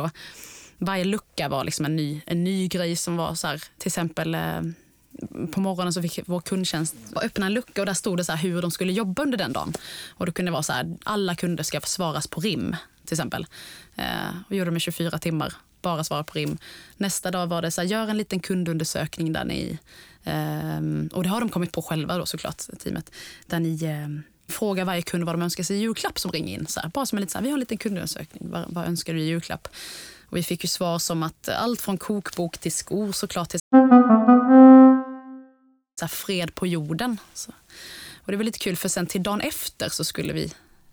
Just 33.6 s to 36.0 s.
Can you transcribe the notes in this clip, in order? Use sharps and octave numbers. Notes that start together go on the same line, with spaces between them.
C4
B3
A3
B3
C4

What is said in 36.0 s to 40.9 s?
så fred på jorden. Så. Och det var lite kul för sen till dagen efter så skulle vi